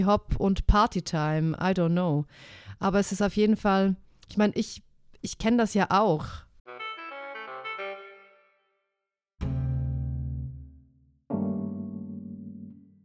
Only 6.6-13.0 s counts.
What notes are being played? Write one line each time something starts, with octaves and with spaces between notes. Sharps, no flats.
B2
A4
E4
C#4
A3
C3
A4
G3
D2 C3
G2 D#3 G3 A3 A#3 C#4